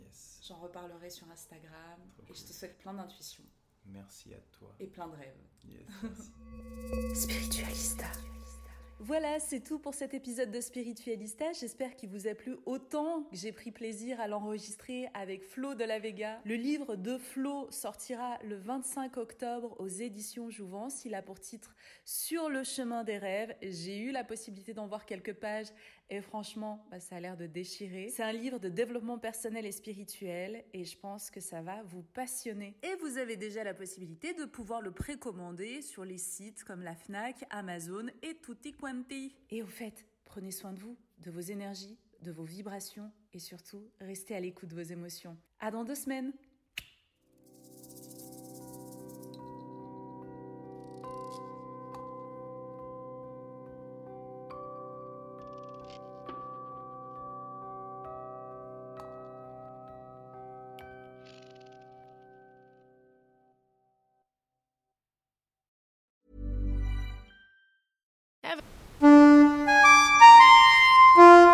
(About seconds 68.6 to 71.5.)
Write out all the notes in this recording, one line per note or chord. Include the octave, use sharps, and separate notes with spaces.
D4
G#5
D6
A#5
C6
F4